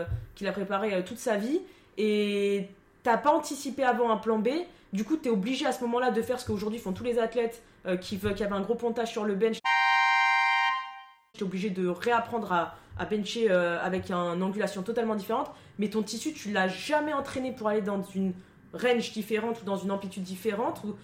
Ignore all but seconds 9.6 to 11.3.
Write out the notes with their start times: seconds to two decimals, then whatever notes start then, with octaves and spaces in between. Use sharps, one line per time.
9.65 G5 A#5 C6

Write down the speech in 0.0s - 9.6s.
qu'il a préparé toute sa vie, et t'as pas anticipé avant un plan B, du coup, tu es obligé à ce moment-là de faire ce qu'aujourd'hui font tous les athlètes euh, qui, avaient un gros pontage sur le bench.